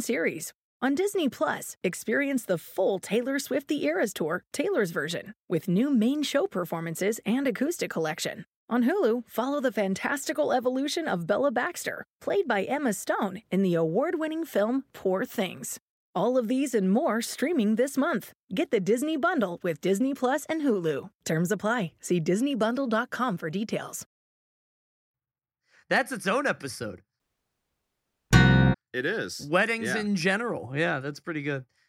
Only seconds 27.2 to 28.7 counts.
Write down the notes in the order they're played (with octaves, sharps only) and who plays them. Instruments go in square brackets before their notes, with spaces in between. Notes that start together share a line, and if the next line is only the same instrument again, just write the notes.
[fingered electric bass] C2 [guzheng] F3 A#3 F#4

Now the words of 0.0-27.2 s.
series. On Disney Plus, experience the full Taylor Swift The Eras Tour, Taylor's version, with new main show performances and acoustic collection. On Hulu, follow the fantastical evolution of Bella Baxter, played by Emma Stone in the award winning film Poor Things. All of these and more streaming this month. Get the Disney Bundle with Disney Plus and Hulu. Terms apply. See DisneyBundle.com for details. That's its own episode.